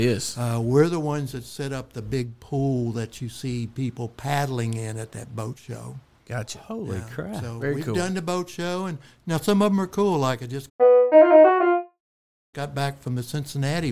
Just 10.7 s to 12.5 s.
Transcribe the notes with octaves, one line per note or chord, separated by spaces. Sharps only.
B3
D#4
F4
D#4
F#4
F4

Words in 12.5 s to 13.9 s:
got back from the Cincinnati